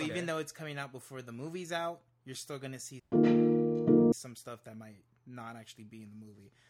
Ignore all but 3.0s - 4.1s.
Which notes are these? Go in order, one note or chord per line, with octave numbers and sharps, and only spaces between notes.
D#3 A#3 F4
D#3 A#3 F4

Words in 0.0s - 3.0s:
So even though it's coming out before the movie's out, you're still going to see